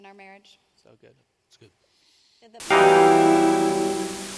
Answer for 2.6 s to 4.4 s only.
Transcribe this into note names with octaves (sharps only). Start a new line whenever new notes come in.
E3 F#3 G3 B3 D#4 E4 G4 F5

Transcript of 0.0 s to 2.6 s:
in our marriage. So good. It's good. The